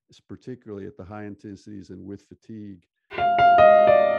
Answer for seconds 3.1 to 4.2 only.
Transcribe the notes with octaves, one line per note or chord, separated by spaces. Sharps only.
F5
F5
D#5
D5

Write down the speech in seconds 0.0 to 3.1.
particularly at the high intensities and with fatigue